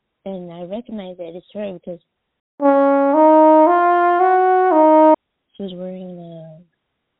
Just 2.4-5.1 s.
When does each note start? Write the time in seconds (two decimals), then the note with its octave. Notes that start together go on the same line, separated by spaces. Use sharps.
2.62 C#4
3.14 D#4
3.67 F4
4.20 F#4
4.72 D#4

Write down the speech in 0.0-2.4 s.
and I recognize that it's her because